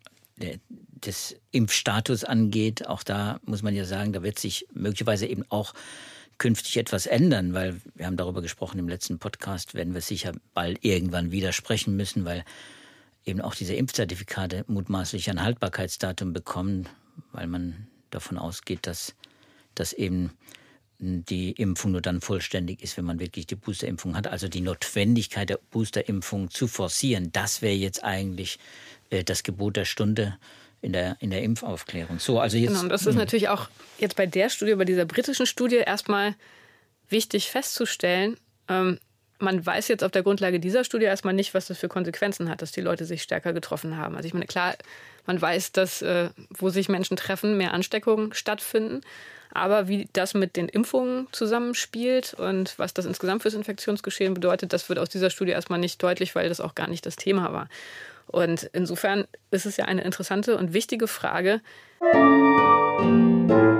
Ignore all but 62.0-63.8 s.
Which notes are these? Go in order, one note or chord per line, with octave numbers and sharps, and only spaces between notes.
F4 D5 E5
D3 C#4 A#5 D6
B4
F3 A#3 G4
A2 E4 F4 G#4 A#4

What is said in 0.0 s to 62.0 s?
der, des Impfstatus angeht. Auch da muss man ja sagen, da wird sich möglicherweise eben auch künftig etwas ändern, weil wir haben darüber gesprochen im letzten Podcast, werden wir sicher bald irgendwann widersprechen müssen, weil eben auch diese Impfzertifikate mutmaßlich ein Haltbarkeitsdatum bekommen, weil man davon ausgeht, dass, dass eben die Impfung nur dann vollständig ist, wenn man wirklich die Boosterimpfung hat. Also die Notwendigkeit der Boosterimpfung zu forcieren, das wäre jetzt eigentlich äh, das Gebot der Stunde in der, in der Impfaufklärung. So, also jetzt, genau, und das ist hm. natürlich auch jetzt bei der Studie, bei dieser britischen Studie erstmal wichtig festzustellen, ähm, man weiß jetzt auf der Grundlage dieser Studie erstmal nicht, was das für Konsequenzen hat, dass die Leute sich stärker getroffen haben. Also ich meine, klar, man weiß, dass äh, wo sich Menschen treffen, mehr Ansteckungen stattfinden. Aber wie das mit den Impfungen zusammenspielt und was das insgesamt fürs Infektionsgeschehen bedeutet, das wird aus dieser Studie erstmal nicht deutlich, weil das auch gar nicht das Thema war. Und insofern ist es ja eine interessante und wichtige Frage,